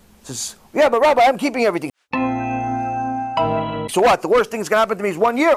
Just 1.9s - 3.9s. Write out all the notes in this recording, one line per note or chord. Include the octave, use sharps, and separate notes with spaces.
A#1 C4 F4 E5 G5 A5
A1 D#3 A#4 C5 E5 B5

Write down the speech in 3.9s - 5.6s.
So what? The worst thing that's going to happen to me is one year?